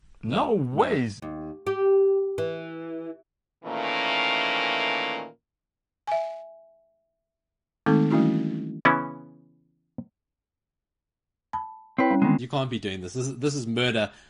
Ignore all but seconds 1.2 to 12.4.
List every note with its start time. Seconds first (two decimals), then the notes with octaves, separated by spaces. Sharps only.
1.22 D#2
1.67 G4
2.38 E3
3.65 A#2 D#3 E3 A3 A#3 C#4
6.07 E5 G#5
7.86 D#3 G#3 A3 C4 D#4 A4
8.10 E3 G3 A3 C#4 E4 F#4
8.85 C#3 E3 B3 C#4 E4
11.53 A5 B5
11.98 C4 E4 B4 C#5 G5
12.11 G3 C#4
12.22 D3 D#3 G#3 B3 C4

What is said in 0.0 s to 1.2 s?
no, ways.